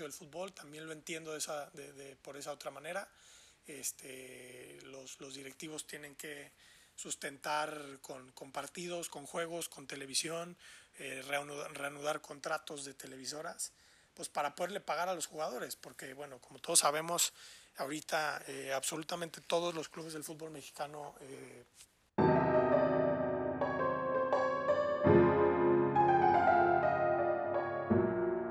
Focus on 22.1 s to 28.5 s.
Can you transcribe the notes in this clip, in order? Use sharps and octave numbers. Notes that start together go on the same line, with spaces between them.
E2 C3 D#3 F#3 A5
D#5
E5
D#5
D5
C#5
C5
C5
C#5
D5
F2 C#3 F3 G#3
G#5
G5
F#5
F5
E5
D#5
D5
C#5
A#1 A#2 F#3 A#3